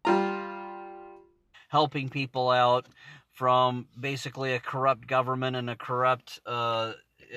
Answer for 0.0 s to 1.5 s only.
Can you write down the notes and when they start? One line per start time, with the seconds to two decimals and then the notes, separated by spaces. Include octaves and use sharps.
0.05 G3 F4 A#5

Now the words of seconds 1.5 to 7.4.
helping people out from basically a corrupt government and a corrupt uh